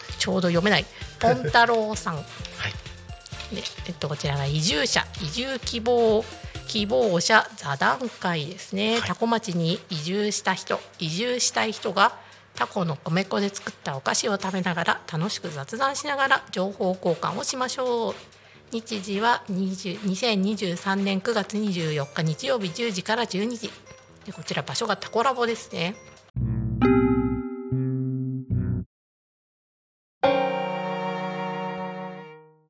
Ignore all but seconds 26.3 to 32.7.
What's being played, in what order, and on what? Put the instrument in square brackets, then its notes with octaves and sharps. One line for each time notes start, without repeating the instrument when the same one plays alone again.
[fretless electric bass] B1 A2
[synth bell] B3 C4 G4
[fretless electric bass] C3
A#1 F#2 B2
[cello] D#3 A#4 [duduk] F#3 [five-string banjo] C#4 C5 [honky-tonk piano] G5